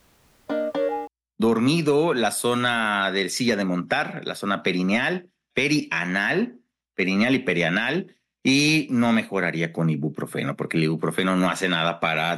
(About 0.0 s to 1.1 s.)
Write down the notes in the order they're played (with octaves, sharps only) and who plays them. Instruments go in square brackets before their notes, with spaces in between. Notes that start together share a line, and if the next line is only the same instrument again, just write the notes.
[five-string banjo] A#3 D4 [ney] D#5
[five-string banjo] D4 A#4 [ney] C#5
[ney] G#5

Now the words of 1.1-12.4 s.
dormido la zona del silla de montar, la zona perineal, perianal, perineal y perianal, y no mejoraría con ibuprofeno, porque el ibuprofeno no hace nada para